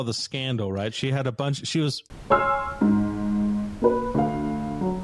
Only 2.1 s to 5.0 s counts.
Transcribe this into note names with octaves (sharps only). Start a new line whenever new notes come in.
C#5 G#5 C6 E6 F6
G#2
A#3 B4
D2 F5
F#3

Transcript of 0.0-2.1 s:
the scandal, right? She had a bunch. She was